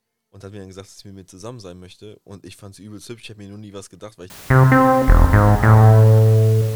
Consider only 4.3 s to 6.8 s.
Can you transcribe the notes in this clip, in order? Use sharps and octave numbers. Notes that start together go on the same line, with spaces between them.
C3
C4
E1
G#2
A2